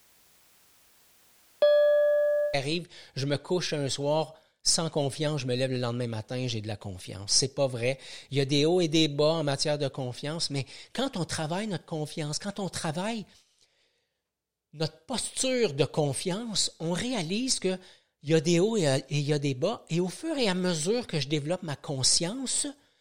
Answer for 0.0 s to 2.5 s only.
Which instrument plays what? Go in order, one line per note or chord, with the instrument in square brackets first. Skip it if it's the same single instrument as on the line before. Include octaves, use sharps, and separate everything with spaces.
[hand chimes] D5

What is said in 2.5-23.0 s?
arrive, je me couche un soir sans confiance, je me lève le lendemain matin, j'ai de la confiance. C'est pas vrai. Il y a des hauts et des bas en matière de confiance, mais quand on travaille notre confiance, quand on travaille notre posture de confiance, on réalise que il y a des hauts et il y a des bas, et au fur et à mesure que je développe ma conscience